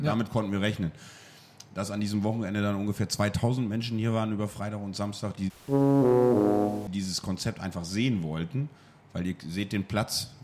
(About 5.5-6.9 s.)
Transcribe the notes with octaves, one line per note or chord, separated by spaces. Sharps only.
C#3
B2
G#2